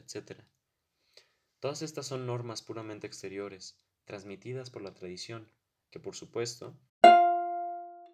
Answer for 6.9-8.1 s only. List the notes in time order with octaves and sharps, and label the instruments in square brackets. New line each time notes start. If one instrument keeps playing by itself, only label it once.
[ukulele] F4 F5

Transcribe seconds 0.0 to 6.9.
etc. Todas estas son normas puramente exteriores, transmitidas por la tradición, que por supuesto